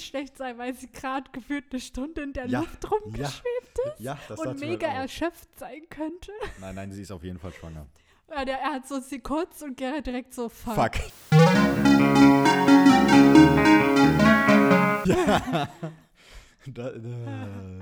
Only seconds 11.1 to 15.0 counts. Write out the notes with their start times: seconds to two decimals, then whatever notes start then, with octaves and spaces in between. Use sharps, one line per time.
11.32 D#3
11.39 E3
11.47 F#3
11.54 C#2 G#3
11.77 C#2
11.85 C#4
12.00 C#3
12.15 C#4
12.22 C#3
12.45 F#3 D#4
12.67 F#3 C#4
12.86 C#4
12.89 C#2 C4
13.08 D#4
13.13 C#3 C#4
13.35 D#2 D#4
13.57 G#3
13.65 D#4
13.80 C#3
13.96 C#4
14.03 D#2
14.19 G#3
14.25 A3 C#4
14.48 C#3 G#3
14.71 F#3 G#3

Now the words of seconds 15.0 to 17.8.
ja. da, da,